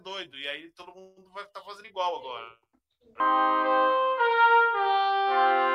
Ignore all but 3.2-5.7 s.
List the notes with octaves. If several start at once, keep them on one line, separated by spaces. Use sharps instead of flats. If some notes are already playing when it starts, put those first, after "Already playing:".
Already playing: C4 D#4 G4 C6
C5
A#4
G4
C4 F4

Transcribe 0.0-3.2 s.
doido, e aí todo mundo vai estar tá fazendo igual agora.